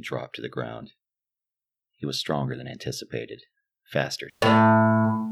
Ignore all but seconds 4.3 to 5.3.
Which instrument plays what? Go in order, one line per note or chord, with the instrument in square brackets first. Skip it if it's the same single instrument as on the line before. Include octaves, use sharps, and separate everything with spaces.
[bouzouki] A2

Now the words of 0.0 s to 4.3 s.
drop to the ground. He was stronger than anticipated, faster